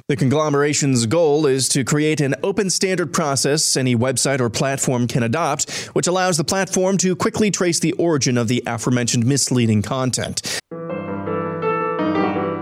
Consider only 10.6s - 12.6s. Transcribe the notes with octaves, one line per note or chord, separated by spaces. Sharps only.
E3
G2 C5
G2
E3 A4
E3
E3 A4
E3
G2 D#4
G2 G4
F#4
E3